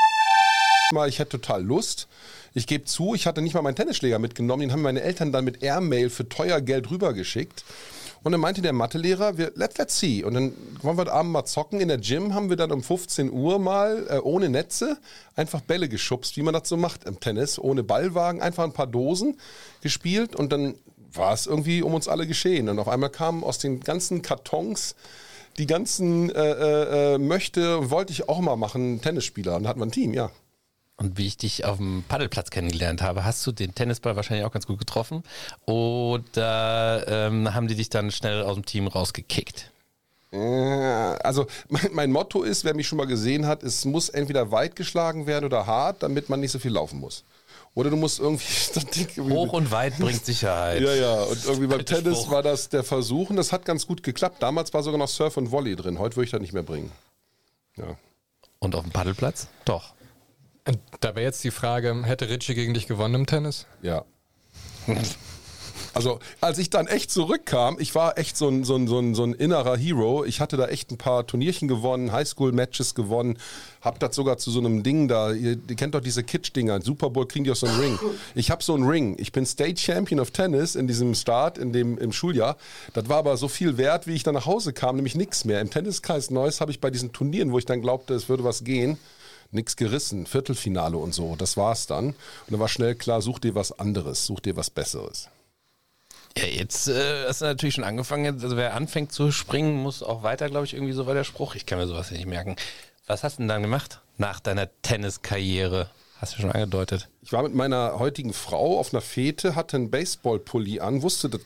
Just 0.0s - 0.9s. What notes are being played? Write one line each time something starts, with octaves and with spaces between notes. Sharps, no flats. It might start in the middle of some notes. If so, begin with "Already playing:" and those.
Already playing: A5
G5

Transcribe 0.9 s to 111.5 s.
mal, ich hätte total Lust. Ich gebe zu, ich hatte nicht mal meinen Tennisschläger mitgenommen. Den haben meine Eltern dann mit Airmail für teuer Geld rübergeschickt. Und dann meinte der Mathelehrer, wir, let, let's see. Und dann wollen wir heute Abend mal zocken. In der Gym haben wir dann um 15 Uhr mal äh, ohne Netze einfach Bälle geschubst, wie man das so macht im Tennis. Ohne Ballwagen, einfach ein paar Dosen gespielt. Und dann war es irgendwie um uns alle geschehen. Und auf einmal kamen aus den ganzen Kartons die ganzen äh, äh, äh, möchte, wollte ich auch mal machen, Tennisspieler. Und da hatten wir ein Team, ja. Und wie ich dich auf dem Paddelplatz kennengelernt habe, hast du den Tennisball wahrscheinlich auch ganz gut getroffen. Oder ähm, haben die dich dann schnell aus dem Team rausgekickt? Äh, Also mein, mein Motto ist, wer mich schon mal gesehen hat, es muss entweder weit geschlagen werden oder hart, damit man nicht so viel laufen muss. Oder du musst irgendwie Hoch und weit bringt Sicherheit. Ja, ja, und irgendwie beim Tennis Spruch. war das der Versuch und das hat ganz gut geklappt. Damals war sogar noch Surf und Volley drin. Heute würde ich das nicht mehr bringen. Ja. Und auf dem Paddelplatz? Doch. Da wäre jetzt die Frage, hätte Richie gegen dich gewonnen im Tennis? Ja. Also, als ich dann echt zurückkam, ich war echt so ein, so, ein, so, ein, so ein innerer Hero. Ich hatte da echt ein paar Turnierchen gewonnen, Highschool-Matches gewonnen, hab das sogar zu so einem Ding da, ihr, ihr kennt doch diese Kitsch-Dinger, Super Bowl kriegen die auch so einen Ring. Ich habe so einen Ring. Ich bin State Champion of Tennis in diesem Start, in dem, im Schuljahr. Das war aber so viel wert, wie ich dann nach Hause kam, nämlich nichts mehr. Im Tenniskreis Neuss habe ich bei diesen Turnieren, wo ich dann glaubte, es würde was gehen, nix gerissen, Viertelfinale und so. Das war's dann. Und dann war schnell klar, such dir was anderes, such dir was Besseres. Ja, jetzt äh, hast du natürlich schon angefangen. Also wer anfängt zu springen, muss auch weiter, glaube ich, irgendwie so war der Spruch. Ich kann mir sowas nicht merken. Was hast du denn dann gemacht nach deiner Tenniskarriere? Hast du schon angedeutet. Ich war mit meiner heutigen Frau auf einer Fete, hatte einen Baseballpulli an, wusste das